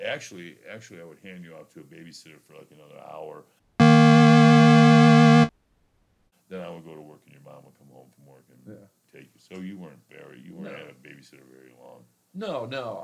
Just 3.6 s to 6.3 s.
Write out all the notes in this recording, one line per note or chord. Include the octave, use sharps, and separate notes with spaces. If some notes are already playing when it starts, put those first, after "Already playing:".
D#3 A#3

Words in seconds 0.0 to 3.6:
actually, actually, I would hand you off to a babysitter for like another hour.